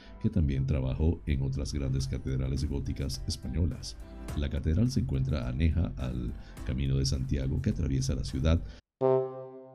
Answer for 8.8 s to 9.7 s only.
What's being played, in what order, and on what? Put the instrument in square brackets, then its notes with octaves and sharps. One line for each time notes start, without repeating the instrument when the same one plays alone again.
[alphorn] C3